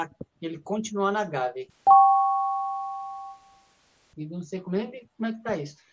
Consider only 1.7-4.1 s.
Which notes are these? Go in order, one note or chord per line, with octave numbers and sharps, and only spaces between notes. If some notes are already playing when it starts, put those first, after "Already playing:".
G5 C#6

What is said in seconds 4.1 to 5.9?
E não sei como é, como é que está isso.